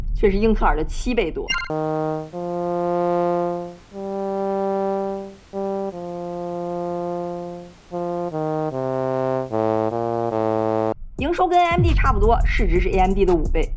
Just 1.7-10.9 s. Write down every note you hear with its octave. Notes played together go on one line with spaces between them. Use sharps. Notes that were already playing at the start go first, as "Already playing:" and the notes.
Already playing: D#3
F3
G3
G3
F3
F3
D#3
C3
A2
A#2
A2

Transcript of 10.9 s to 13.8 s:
营收跟 AMD 差不多，市值是 AMD 的五倍。